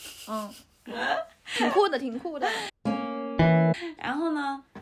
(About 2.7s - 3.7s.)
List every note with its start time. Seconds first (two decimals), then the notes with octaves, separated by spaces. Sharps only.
2.85 A#3 C#4
3.39 E3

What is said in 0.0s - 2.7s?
嗯，挺酷的，挺酷的。